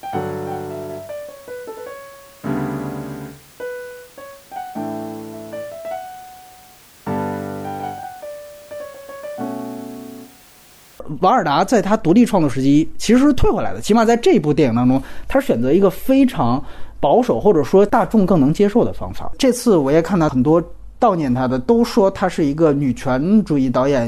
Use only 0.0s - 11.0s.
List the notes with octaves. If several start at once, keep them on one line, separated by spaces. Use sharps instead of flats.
G5
G2 D3 F#3 F#5
G5
F#5
E5
E5
D5
C#5
B4
A4
B4
C#5
D2 C#3 G3 B3 D4
B4
C#5
G5
F#5
A2 E3 A3 D4 G5
E5
D5
E5
E5
F#5
G2 D3 G3 B3 A5
G5
G5
F#5
G5
F#5
D5
D5
C#5
C#5
C#5
D5
B2 A3 C#4 F#5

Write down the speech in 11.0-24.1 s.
瓦尔达在他独立创作时期其实是退回来的，起码在这部电影当中，他选择一个非常。保守或者说大众更能接受的方法。这次我也看到很多悼念他的，都说他是一个女权主义导演。